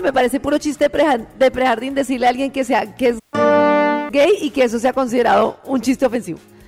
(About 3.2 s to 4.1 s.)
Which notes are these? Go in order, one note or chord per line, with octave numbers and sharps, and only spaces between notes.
G3 A#3 D4 D5